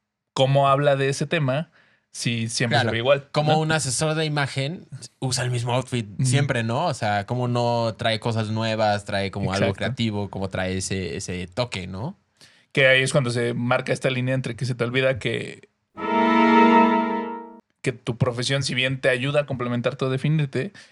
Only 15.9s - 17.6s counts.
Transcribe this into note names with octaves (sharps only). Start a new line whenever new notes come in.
G#3 A#3 E4 A4 A#4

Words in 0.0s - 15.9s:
¿cómo habla de ese tema si siempre Claro. se ve igual? Como ¿no? un asesor de imagen usa el mismo outfit siempre, ¿no? O sea, como no trae cosas nuevas, trae como algo creativo, como trae ese, ese toque, ¿no? Que ahí es cuando se marca esta línea entre que se te olvida que,